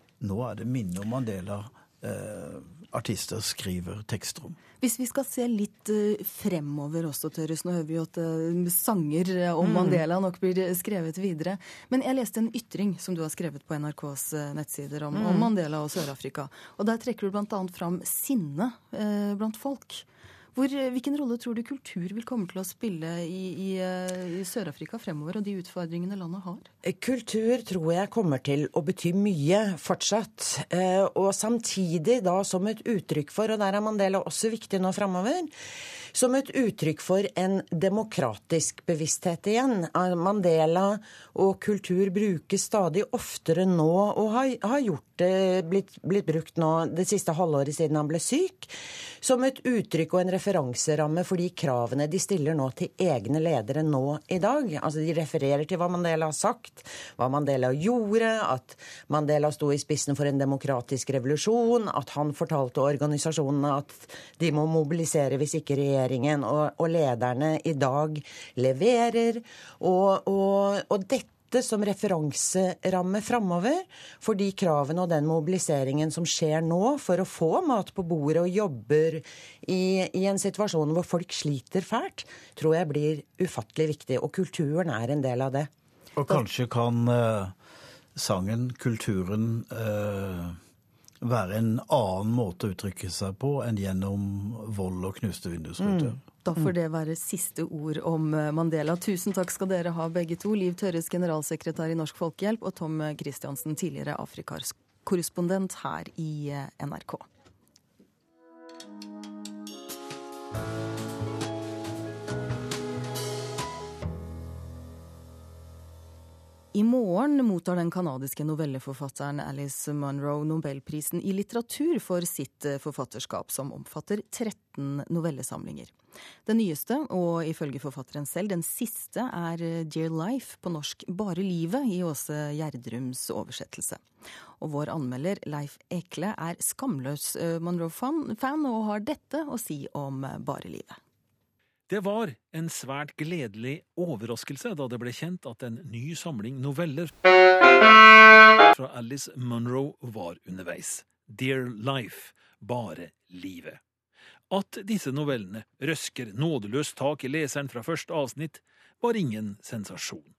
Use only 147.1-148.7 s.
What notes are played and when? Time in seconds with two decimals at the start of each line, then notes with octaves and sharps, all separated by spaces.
147.23 F#3
147.62 C3 F4
147.80 A3
148.58 G#2 E3 D#4 G#4 F5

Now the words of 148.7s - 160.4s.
fra Alice Munro var underveis. Dear Life, Bare livet. At disse novellene røsker nådeløst tak i leseren fra første avsnitt, var ingen sensasjon.